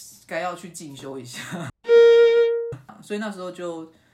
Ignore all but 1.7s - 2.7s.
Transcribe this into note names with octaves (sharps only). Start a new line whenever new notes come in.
A#4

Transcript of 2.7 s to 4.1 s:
所以那时候就